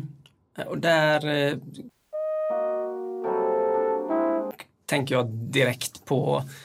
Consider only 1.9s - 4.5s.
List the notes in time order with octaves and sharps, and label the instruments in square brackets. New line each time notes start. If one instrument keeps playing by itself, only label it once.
[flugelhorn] D#5
[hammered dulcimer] A#3 F#4
[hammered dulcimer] C3 F#3 G3 [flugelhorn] A4
[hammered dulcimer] D4
[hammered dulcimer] G#3 C4 [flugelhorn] E4